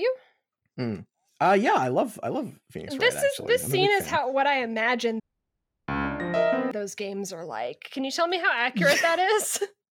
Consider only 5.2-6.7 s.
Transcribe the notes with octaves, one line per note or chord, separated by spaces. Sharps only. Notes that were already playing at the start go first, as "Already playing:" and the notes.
C#2
D4
F3 A#6
A#4 D#5 E5
B3 C4